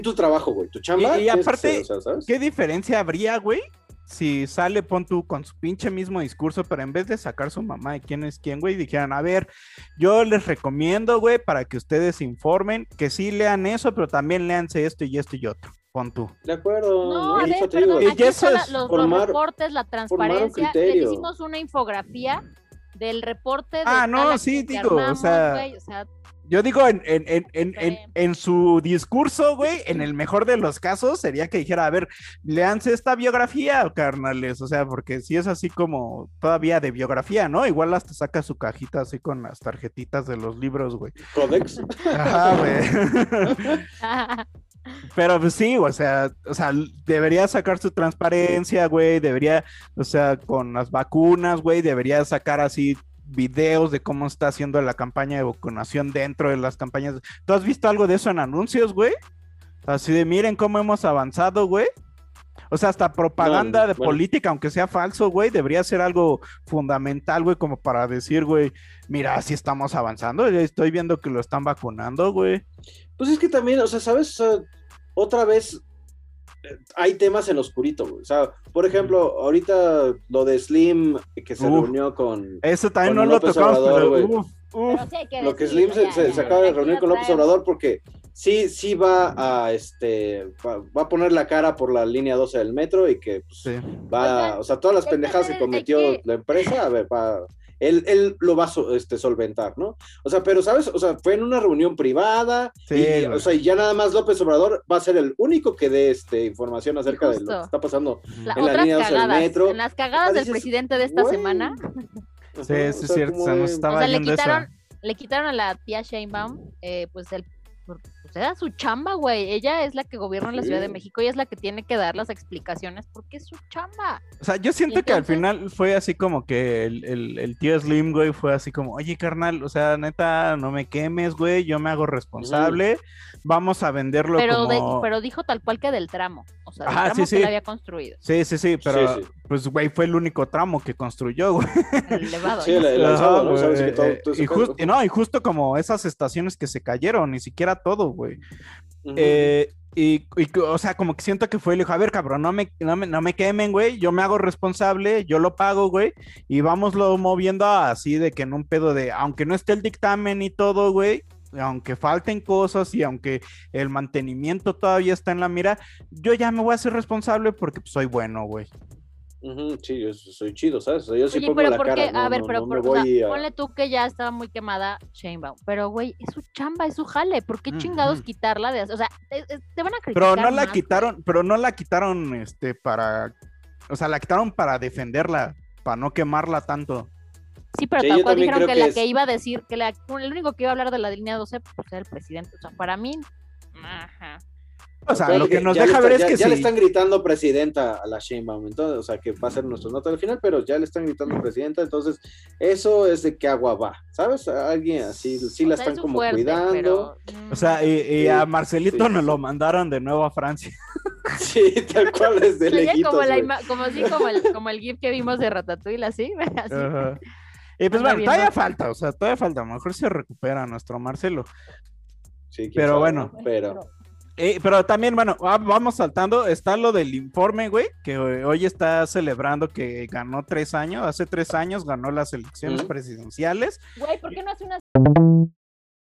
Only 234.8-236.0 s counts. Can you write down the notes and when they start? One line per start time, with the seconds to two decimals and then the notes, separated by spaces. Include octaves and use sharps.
234.95 C3
235.06 D3
235.16 E3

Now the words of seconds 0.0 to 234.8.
tu trabajo, güey. Tu chamba. Y- y tienes que aparte, hacer, o sea, ¿sabes? ¿Qué diferencia habría, güey? Si sale, pon tú con su pinche mismo discurso, pero en vez de sacar su mamá de quién es quién, güey, dijeran, a ver, yo les recomiendo, güey, para que ustedes se informen, que sí lean eso, pero también leanse esto y esto y otro. Pon tú. De acuerdo. No, a ver, perdón, aquí eso la- los, reportes, la transparencia. Les criterio. hicimos una infografía del reporte de Ah, no, sí, digo, o sea, güey, o sea, Yo digo, en, en, en, en, en, su discurso, güey, en el mejor de los casos, sería que dijera, a ver, leanse esta biografía, carnales, o sea, porque si es así como todavía de biografía, ¿no? Igual hasta saca su cajita así con las tarjetitas de los libros, güey. Codex. Ajá, güey. Pero pues sí, o sea, o sea, debería sacar su transparencia, güey, debería, o sea, con las vacunas, güey, debería sacar así videos de cómo está haciendo la campaña de vacunación dentro de las campañas. ¿Tú has visto algo de eso en anuncios, güey? Así de miren cómo hemos avanzado, güey. O sea, hasta propaganda No, de bueno. política, aunque sea falso, güey, debería ser algo fundamental, güey, como para decir, güey, mira, así estamos avanzando, estoy viendo que lo están vacunando, güey. Pues es que también, o sea, ¿sabes? O sea, otra vez hay temas en lo oscurito, güey. O sea, por ejemplo, ahorita lo de Slim que se Uf. reunió con. Eso también Con no lo tocamos, Obrador, pero güey. uf, uf. Pero sí hay que Lo que Slim se, acaba de reunir lo con López. Obrador porque sí, sí va a este va, va a poner la cara por la línea 12 del metro y que pues, Sí. va, o sea, todas las pendejadas que cometió la empresa, a ver, va, él, él lo va a so- este, solventar, ¿no? O sea, pero, ¿sabes? O sea, fue en una reunión privada, Sí, y, o sea, y ya nada más López Obrador va a ser el único que dé este, información acerca de lo que está pasando La- en la línea 12 del cagadas, metro. en las cagadas Ah, del presidente de esta semana, Sí, o sí, sea, cierto, estaba o sea, le eso. quitaron, le quitaron a la tía Sheinbaum, eh, pues el pues era su chamba, güey. Ella es la que gobierna la Ciudad de. México y es la que tiene que dar las explicaciones porque es su chamba. O sea, yo siento que al final fue así como que el, el, el tío Slim, güey, fue así como, oye, carnal, o sea, neta, no me quemes, güey, yo me hago responsable, vamos a venderlo Pero, de- como... pero dijo tal cual que del tramo. O sea, del Ajá, tramo sí, que había construido. Sí, sí, sí, pero Sí, sí. pues, güey, fue el único tramo que construyó, güey. El elevado. Sí, el, el Ajá, alzado, ¿no? güey, Sabes que todo, eh, todo y, y no, y justo como esas estaciones que se cayeron, ni siquiera todo, güey. Eh, y, y, o sea, como que siento que fue, le dijo, a ver, cabrón, no me, no me, no me quemen, güey, yo me hago responsable, yo lo pago, güey, y vámoslo moviendo así de que en un pedo de, aunque no esté el dictamen y todo, güey, aunque falten cosas y aunque el mantenimiento todavía está en la mira, yo ya me voy a hacer responsable porque pues, soy bueno, güey. Ujú, sí, yo soy chido, ¿sabes? O sea, yo sí Oye, pongo pero la ¿por cara, qué? no, a ver, no- pero no por- me o sea, voy a... ponle tú que ya estaba muy quemada Sheinbaum, pero güey, es su chamba, es su jale, ¿por qué chingados quitarla de, o sea, te, te van a criticar Pero no la más, güey. quitaron, pero no la quitaron, este, para, o sea, la quitaron para defenderla, para no quemarla tanto. Sí, pero Sí, también dijeron que, que la es- que iba a decir, que la, el único que iba a hablar de la línea 12 pues era el presidente, o sea, para mí, ajá. O sea, lo que nos deja está- ver es ya- que ya sí. le están gritando presidenta a la Sheinbaum, entonces, o sea, que va a ser nuestra nota al final, pero ya le están gritando presidenta, entonces eso es de qué agua va, ¿sabes? A alguien así, sí O la sea, están es como fuerte, cuidando. pero, O sea, y, y Sí, a Marcelito sí, nos sí. lo mandaron de nuevo a Francia. Sí, tal cual es de Sería lejitos, como, la como así, como el, como el GIF que vimos de Ratatouille, así, así. Y pues bueno, todavía falta, o sea, todavía falta. A lo mejor se recupera nuestro Marcelo. Sí, Pero sabe, bueno. ¿no? Pero, Eh, pero también, bueno, va- vamos saltando. Está lo del informe, güey, que hoy está celebrando que ganó tres años. Hace tres años ganó las elecciones presidenciales. Güey, ¿por qué no hace una